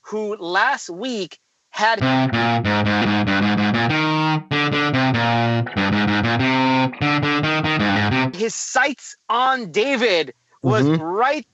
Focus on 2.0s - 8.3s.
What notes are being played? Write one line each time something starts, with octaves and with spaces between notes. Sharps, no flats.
C3
A#2
G#2
G#2
A#2
G#2
G2
G#2
G#2
A#2
D#3
D3
D3
C3
A#2
G2
G#2
G#2
A#2
C3
D3
D3
D#3
D#3
G#2
G2
G#2
C3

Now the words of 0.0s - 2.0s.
who last week had